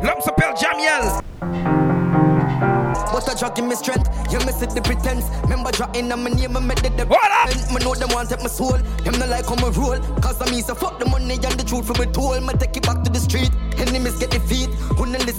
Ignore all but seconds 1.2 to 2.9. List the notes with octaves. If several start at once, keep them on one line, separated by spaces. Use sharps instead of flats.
F2
C3 D#3
F2
C3 D#3
C2
A#2 G3 A#3 G4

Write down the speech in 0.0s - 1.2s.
L'homme s'appelle Jamiel.